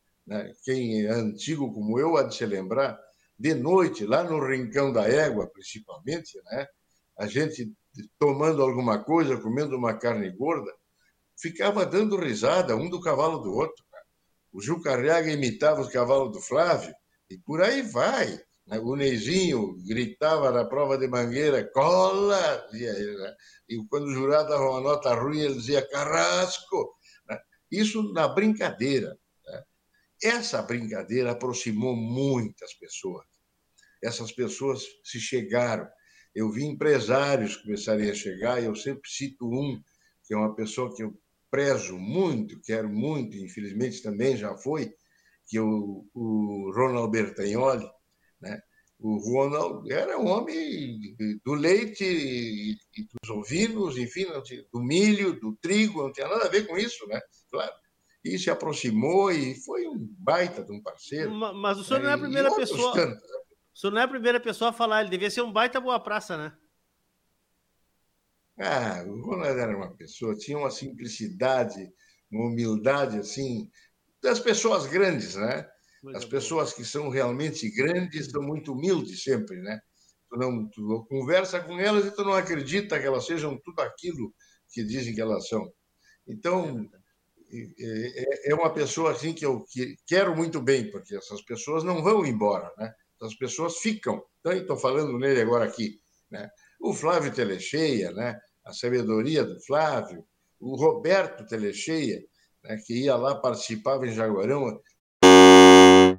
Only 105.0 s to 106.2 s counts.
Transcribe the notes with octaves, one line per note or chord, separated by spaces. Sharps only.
F#2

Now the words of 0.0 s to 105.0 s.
né? quem é antigo como eu há de se lembrar, de noite, lá no Rincão da Égua, principalmente, né? a gente tomando alguma coisa, comendo uma carne gorda, ficava dando risada um do cavalo do outro. Né? O Gil Carriaga imitava os cavalos do Flávio, e por aí vai. Né? O Neizinho gritava na prova de mangueira, cola! Né? E quando o jurado dava uma nota ruim, ele dizia, carrasco! Isso na brincadeira. Essa brincadeira aproximou muitas pessoas. Essas pessoas se chegaram. Eu vi empresários começarem a chegar, e eu sempre cito um, que é uma pessoa que eu prezo muito, quero muito, infelizmente também já foi, que é o, o Ronald Bertagnoli, né? O Ronald era um homem do leite e, e dos ovinos, enfim, do milho, do trigo, não tinha nada a ver com isso, né? Claro. E se aproximou e foi um baita de um parceiro. Mas o senhor né? não é a primeira pessoa. Tantos. Senhor não é a primeira pessoa a falar, ele devia ser um baita boa praça, né? Ah, o Ronald era uma pessoa, tinha uma simplicidade, uma humildade, assim, das pessoas grandes, né? As pessoas que são realmente grandes são muito humildes sempre, né? Tu não tu conversa com elas e tu não acredita que elas sejam tudo aquilo que dizem que elas são. Então, é, é, é uma pessoa assim que eu quero muito bem, porque essas pessoas não vão embora, né? Essas pessoas ficam. Então, estou falando nele agora aqui, né? O Flávio Telecheia, né? a sabedoria do Flávio, o Roberto Telecheia, né, que ia lá, participava em Jaguarão.